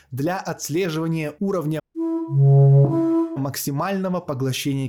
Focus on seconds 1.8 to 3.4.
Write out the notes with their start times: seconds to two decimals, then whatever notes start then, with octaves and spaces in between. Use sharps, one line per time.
1.97 E4
2.29 C#3
2.88 E4